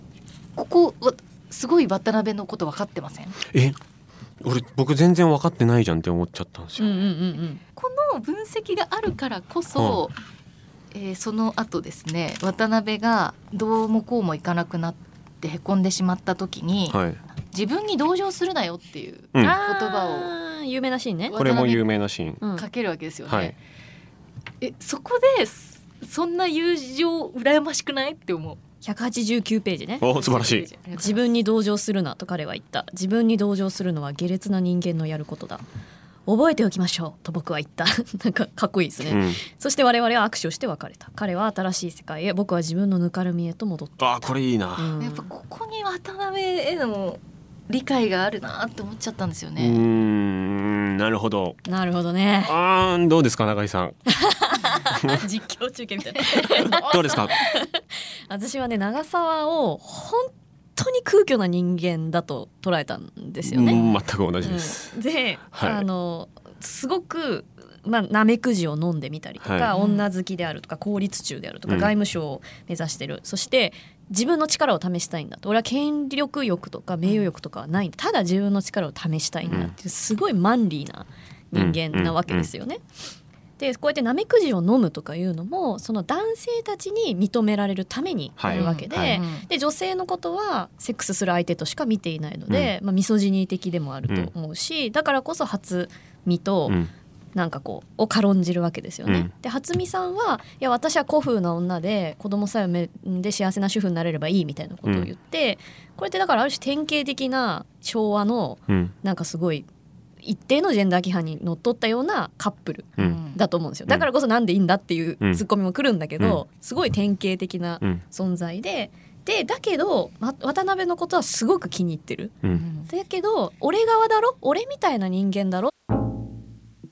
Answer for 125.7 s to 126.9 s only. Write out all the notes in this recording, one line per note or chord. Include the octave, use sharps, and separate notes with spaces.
A#1 A2 G#3 C4 C#4